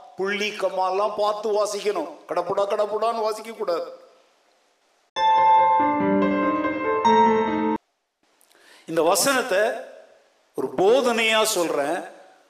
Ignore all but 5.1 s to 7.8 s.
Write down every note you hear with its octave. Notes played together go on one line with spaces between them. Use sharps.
C5 A5
C5
C5
D4
G3
C5
D#4
C5
A4
A3 A#5
A3
D#4